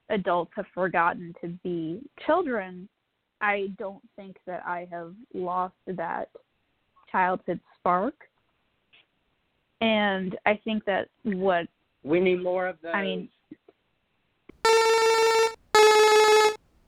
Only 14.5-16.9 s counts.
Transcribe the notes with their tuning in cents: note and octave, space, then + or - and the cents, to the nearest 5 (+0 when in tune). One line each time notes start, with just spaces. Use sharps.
A4 +40
A4 -45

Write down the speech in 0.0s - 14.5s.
adults have forgotten to be children, I don't think that I have lost that childhood spark. And I think that what We need more of those. I mean